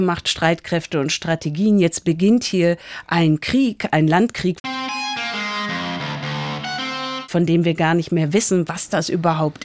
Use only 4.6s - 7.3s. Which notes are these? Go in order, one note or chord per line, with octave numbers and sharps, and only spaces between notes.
C4
G#5
A#3
G#3
F2
D2
D2
F#5
C4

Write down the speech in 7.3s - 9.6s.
von dem wir gar nicht mehr wissen, was das überhaupt